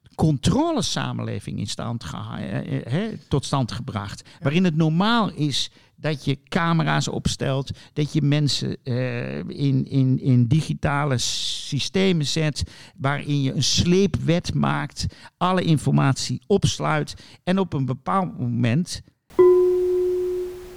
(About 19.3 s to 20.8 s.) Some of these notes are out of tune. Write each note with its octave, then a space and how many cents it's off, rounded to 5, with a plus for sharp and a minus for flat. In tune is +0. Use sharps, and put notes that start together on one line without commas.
F#4 -35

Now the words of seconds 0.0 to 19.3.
controlesamenleving in stand eh, eh, tot stand gebracht. Waarin het normaal is dat je camera's opstelt, dat je mensen eh, in, in, in digitale systemen zet, waarin je een sleepwet maakt, alle informatie opsluit en op een bepaald moment